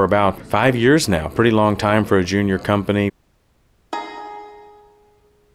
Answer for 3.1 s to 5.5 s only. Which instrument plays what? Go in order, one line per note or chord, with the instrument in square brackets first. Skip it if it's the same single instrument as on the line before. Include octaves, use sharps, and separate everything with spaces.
[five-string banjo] G#4 A#5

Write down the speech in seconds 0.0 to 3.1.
about five years now, pretty long time for a junior company.